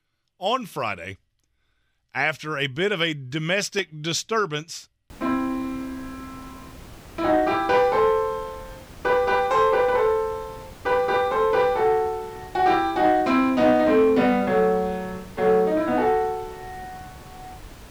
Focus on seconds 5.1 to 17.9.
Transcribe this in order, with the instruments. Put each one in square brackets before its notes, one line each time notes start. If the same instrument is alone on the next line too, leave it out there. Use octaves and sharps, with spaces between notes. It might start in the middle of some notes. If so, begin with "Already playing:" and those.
[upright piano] C4 E4
E4
D#4 F#4
E4 G4
G4 B4
A4 C5
G4 B4
G4 B4
A4 C5
G4 B4
B4
A4 C5
G4 B4
G4 B4
A4 C5
G4 B4
F#4 A4
F#4
E4 G4
D#4 F#4
C4 E4
B3 D#4
D#4
A3 C4
G3 B3
F#3 A3
F#3 A3
D#4
E4
B3 D#4
F#4 A4